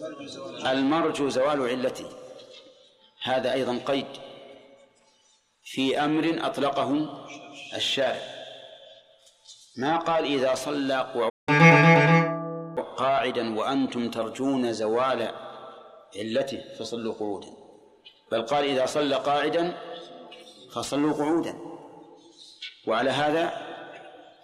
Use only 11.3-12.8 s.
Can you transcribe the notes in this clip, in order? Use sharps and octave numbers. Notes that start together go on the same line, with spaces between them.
D3
E3
D3
E3
D3
E3